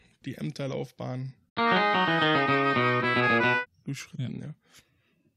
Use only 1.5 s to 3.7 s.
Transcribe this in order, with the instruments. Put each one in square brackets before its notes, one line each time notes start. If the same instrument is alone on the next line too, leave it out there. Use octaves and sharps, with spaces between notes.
[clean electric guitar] A#3
[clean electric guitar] F#3 [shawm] D#4
[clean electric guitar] G#3
F#3
E3
D#3
C#3
C#3
B2
[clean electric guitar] B2 [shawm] E4
[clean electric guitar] B2 [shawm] G#4
[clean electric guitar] A#2
[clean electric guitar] B2 [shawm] B4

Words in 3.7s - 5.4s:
durchschritten, ja.